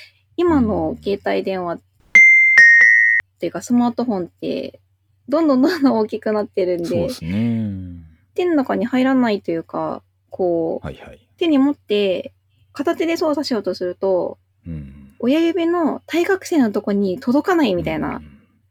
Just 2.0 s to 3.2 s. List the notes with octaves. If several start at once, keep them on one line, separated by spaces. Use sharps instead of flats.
C7
A#6
B6